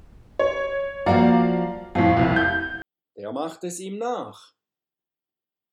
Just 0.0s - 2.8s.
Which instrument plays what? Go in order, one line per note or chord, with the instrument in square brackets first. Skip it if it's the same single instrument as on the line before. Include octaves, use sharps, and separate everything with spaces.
[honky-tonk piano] C#5
[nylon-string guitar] F3 A#3 F#4 [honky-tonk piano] D5 F5 A#5
[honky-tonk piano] F2 A2 [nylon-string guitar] F5
[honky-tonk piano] C2 F2
G6